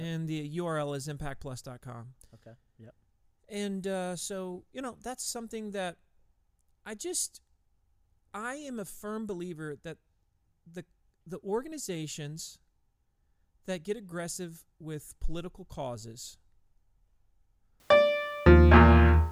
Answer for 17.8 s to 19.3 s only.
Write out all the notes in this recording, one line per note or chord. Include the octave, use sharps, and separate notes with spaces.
D5
D#2 F3
E2 A#2 F4